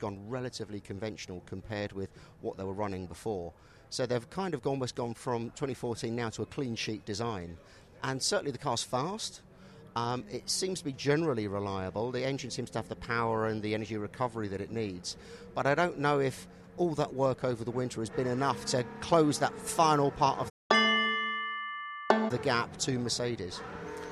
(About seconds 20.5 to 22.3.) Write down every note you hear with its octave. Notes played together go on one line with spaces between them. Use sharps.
A3 D6 A6 C7 F#7
A3